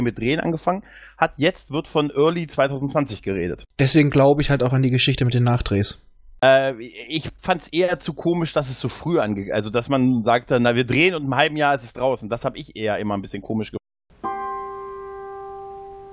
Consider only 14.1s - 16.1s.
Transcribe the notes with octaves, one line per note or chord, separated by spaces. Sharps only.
G4 C6